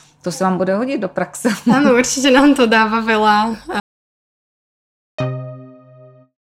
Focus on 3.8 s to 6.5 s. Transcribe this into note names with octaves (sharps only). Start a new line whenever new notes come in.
C3 D#5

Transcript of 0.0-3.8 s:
To sa vám bude hodiť do praxe. Áno, určite nám to dáva veľa,